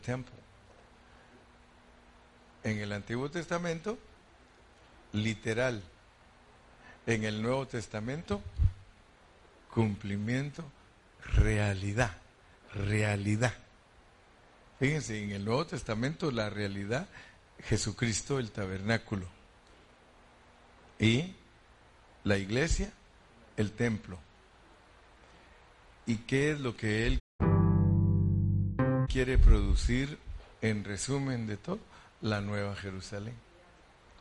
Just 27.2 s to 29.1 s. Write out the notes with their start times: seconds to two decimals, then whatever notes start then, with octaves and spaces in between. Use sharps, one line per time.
27.40 G1 G2 E3
28.79 C3